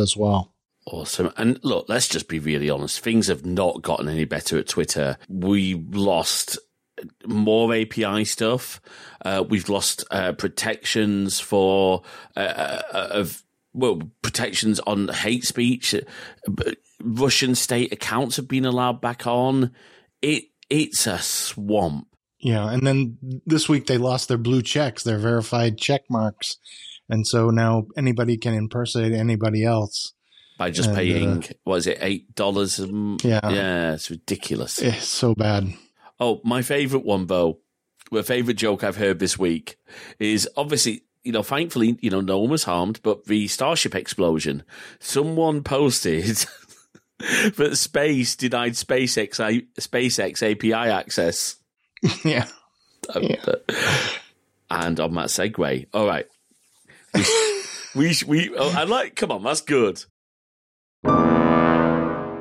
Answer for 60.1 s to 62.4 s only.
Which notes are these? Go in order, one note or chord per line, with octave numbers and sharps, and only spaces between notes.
F#1 E2 D6